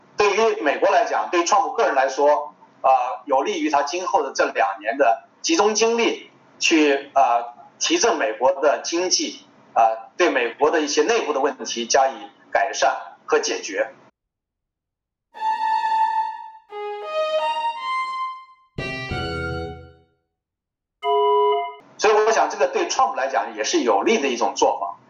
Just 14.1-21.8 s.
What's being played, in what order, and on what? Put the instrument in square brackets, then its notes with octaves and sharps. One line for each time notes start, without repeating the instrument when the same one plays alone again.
[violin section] A5 A#5
[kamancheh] G#4
D#5
A#5
C6
[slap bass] C3 [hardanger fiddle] G4
[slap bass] E2 [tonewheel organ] C3 F6 [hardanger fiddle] F#5
[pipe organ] G#4 F5 B5